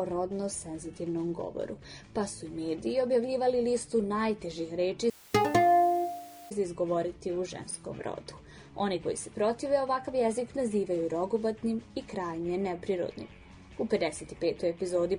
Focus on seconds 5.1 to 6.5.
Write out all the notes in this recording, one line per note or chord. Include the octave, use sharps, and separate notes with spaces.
G#4
D4
F4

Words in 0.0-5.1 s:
o rodno senzitivnom govoru, pa su i mediji objavljivali listu najtežih reči